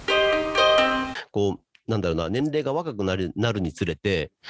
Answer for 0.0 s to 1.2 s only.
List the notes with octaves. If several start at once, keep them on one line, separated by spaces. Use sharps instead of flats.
G4 C5 D#5
D#4
G4 C5 D#5
C4